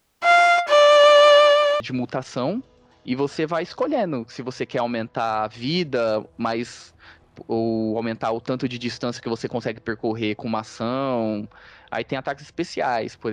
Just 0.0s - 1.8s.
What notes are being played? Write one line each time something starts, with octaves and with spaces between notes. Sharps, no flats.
F5
D5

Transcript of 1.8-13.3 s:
de mutação. E você vai escolhendo se você quer aumentar a vida, mais ou aumentar o tanto de distância que você consegue percorrer com uma ação. Aí tem ataques especiais, por